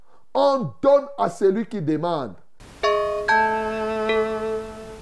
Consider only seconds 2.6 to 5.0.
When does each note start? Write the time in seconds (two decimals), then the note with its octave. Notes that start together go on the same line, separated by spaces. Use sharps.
2.83 G#4 D#5 E5 C#6
3.28 A3 A5 G6 G#6
4.09 A4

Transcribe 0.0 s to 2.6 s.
On donne à celui qui demande.